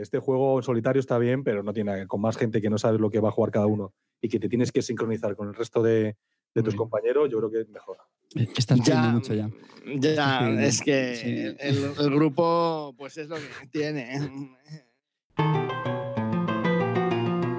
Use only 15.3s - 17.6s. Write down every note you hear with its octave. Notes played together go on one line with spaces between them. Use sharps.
D#3 A4
B2 G4
C5
B2 C#5
A2
F3
A2 C5
F3 B4
A#2 G4
F3 F#4
A#2 F4
F3
B2